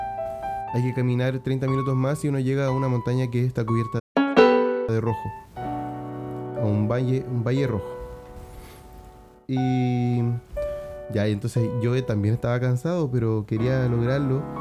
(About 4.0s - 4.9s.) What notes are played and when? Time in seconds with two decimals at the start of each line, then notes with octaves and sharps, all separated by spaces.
4.17 C#4
4.37 B3 G4 A4 B4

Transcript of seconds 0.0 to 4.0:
Hay que caminar 30 minutos más y uno llega a una montaña que está cubierta